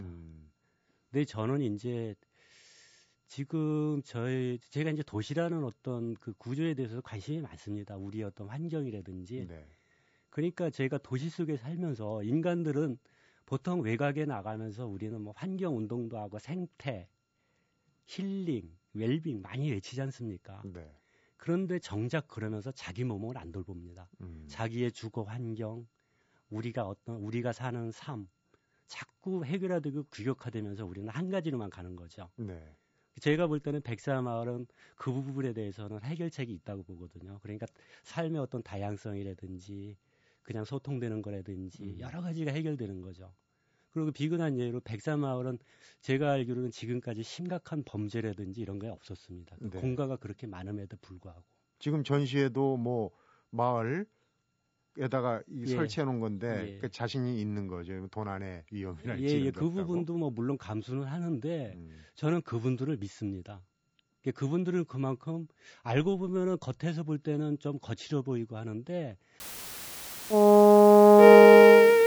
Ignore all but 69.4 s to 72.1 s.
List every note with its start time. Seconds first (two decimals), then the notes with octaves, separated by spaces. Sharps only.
70.33 G#3
71.20 A#4